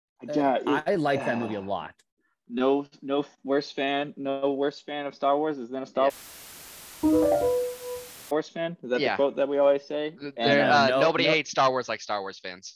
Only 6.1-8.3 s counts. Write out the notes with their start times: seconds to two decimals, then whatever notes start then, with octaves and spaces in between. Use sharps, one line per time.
7.03 D#4
7.13 B4
7.22 D5
7.32 F5
7.41 B4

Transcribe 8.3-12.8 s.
Wars fan. Is that Yeah. the quote that we always say? And, uh, uh, no- nobody no- hates Star Wars like Star Wars fans.